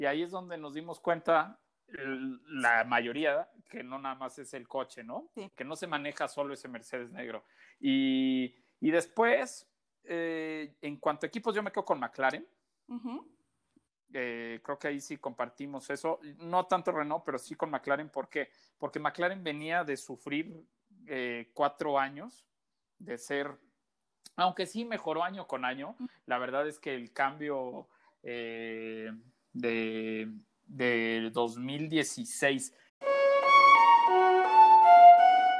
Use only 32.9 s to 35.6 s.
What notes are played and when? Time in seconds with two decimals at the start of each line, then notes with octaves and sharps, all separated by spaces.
33.04 C#5
33.45 C#6
33.78 A#5
34.10 F#4
34.47 A5
34.84 F5
35.20 F#5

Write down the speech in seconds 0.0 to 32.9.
ahí es donde nos dimos cuenta la mayoría que no nada más es el coche, ¿no? Que no se maneja solo ese Mercedes negro. Y, y después eh, en cuanto a equipos, yo me quedo con McLaren. Eh, creo que ahí sí compartimos eso. No tanto Renault, pero sí con McLaren. ¿Por qué? Porque McLaren venía de sufrir eh, cuatro años de ser, aunque sí mejoró año con año, la verdad es que el cambio de, de 2016